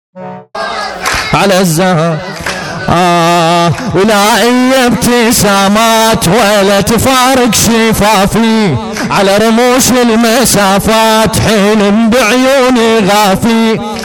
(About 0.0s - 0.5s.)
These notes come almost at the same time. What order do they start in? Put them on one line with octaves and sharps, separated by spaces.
F#3 B2 D3